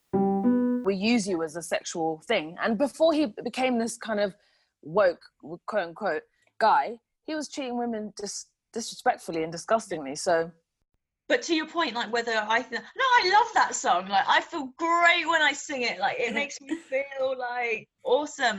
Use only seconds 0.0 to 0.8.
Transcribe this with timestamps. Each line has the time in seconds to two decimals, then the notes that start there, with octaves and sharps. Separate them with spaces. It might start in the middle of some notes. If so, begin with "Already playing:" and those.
0.13 G3
0.44 B3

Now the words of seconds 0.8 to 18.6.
we use you as a sexual thing. And before he became this kind of woke quote unquote guy he was treating women dis- disrespectfully and disgustingly. So but to your point like whether i th- no i love that song. Like i feel great when i sing it. Like it makes me feel like awesome.